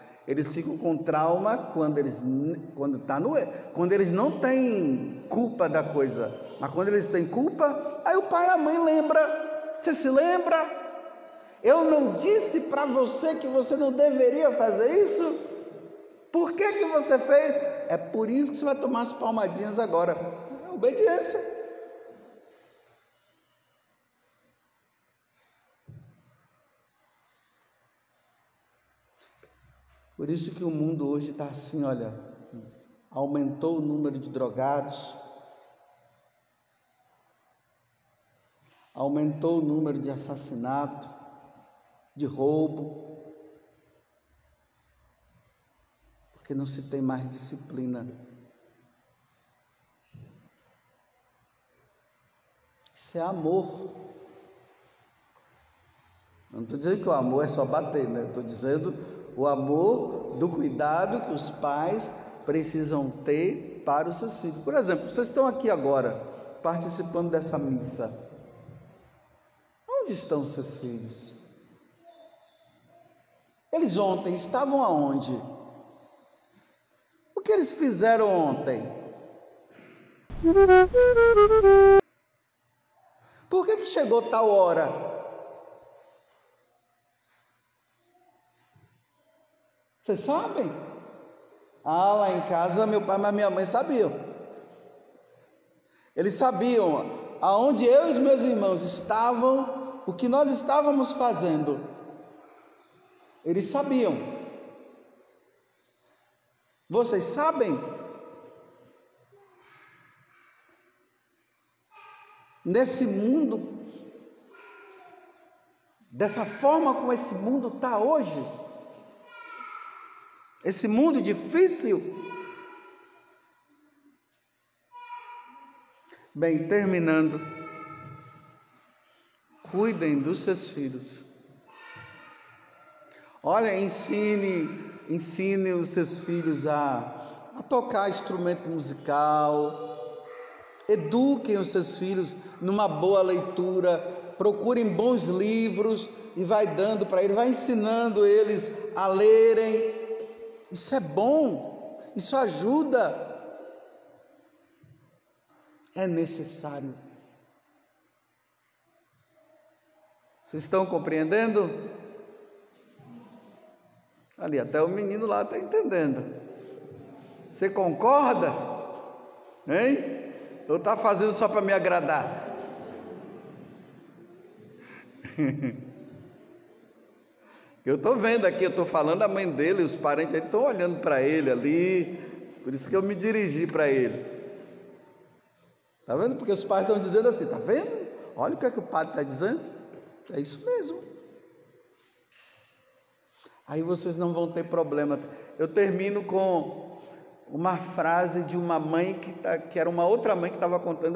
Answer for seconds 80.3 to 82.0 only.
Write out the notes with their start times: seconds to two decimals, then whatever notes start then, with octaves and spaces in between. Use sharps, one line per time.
80.43 E4
80.54 G4
80.67 F#4
80.94 B4
81.15 A#4
81.35 G#4
81.49 A4
81.62 G4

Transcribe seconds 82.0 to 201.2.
Por que, que chegou tal hora? Vocês sabem? Ah, lá em casa meu pai e minha mãe sabiam. Eles sabiam aonde eu e os meus irmãos estavam, o que nós estávamos fazendo. Eles sabiam. Vocês sabem? Nesse mundo, dessa forma como esse mundo está hoje, esse mundo difícil. Bem, terminando, cuidem dos seus filhos. Olha, ensine, ensine os seus filhos a, a tocar instrumento musical. Eduquem os seus filhos numa boa leitura, procurem bons livros e vai dando para eles, vai ensinando eles a lerem, isso é bom, isso ajuda. É necessário. Vocês estão compreendendo? Ali, até o menino lá está entendendo. Você concorda? Hein? Ou está fazendo só para me agradar? Eu estou vendo aqui, eu estou falando, a mãe dele, os parentes estão olhando para ele ali, por isso que eu me dirigi para ele. Está vendo? Porque os pais estão dizendo assim, está vendo? Olha o que, é que o padre está dizendo. É isso mesmo. Aí vocês não vão ter problema. Eu termino com uma frase de uma mãe que, tá, que era uma outra mãe que estava contando